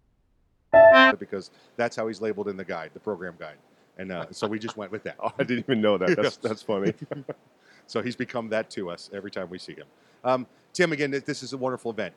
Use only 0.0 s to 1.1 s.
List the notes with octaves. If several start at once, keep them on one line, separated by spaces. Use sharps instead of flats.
E5 A5
C4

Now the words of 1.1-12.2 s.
it because that's how he's labeled in the guide, the program guide, and uh, so we just went with that. Oh, I didn't even know that. That's that's funny. so he's become that to us every time we see him. Um, Tim, again, this is a wonderful event.